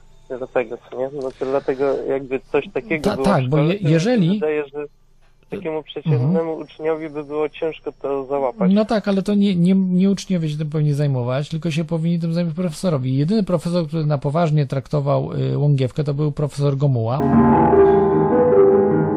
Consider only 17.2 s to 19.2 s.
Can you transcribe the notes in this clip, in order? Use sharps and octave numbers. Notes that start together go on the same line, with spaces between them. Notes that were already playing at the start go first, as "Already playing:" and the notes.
Already playing: D#2 C#3
D#2
E3
G4
G#3
D#3
B3
G4
G#3
D#3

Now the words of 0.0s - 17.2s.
do tego, co nie? No to dlatego jakby coś takiego Ta- było tak, w bo szkole, je- to jeżeli-. Wydaje, że takiemu przeciętnemu uczniowi by było ciężko to załapać. No tak, ale to nie, nie, nie uczniowie się tym powinni zajmować, tylko się powinni tym zajmować profesorowi. Jedyny profesor, który na poważnie traktował y, Łągiewkę, to był profesor Gomuła.